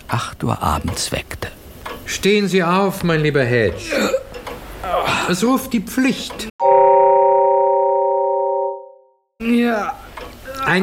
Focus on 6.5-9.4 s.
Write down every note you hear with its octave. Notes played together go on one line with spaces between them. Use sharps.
G4 C5 C#5 G5 A#5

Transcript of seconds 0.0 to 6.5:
acht Uhr abends weckte. Stehen Sie auf, mein lieber Hedge. Es ruft die Pflicht.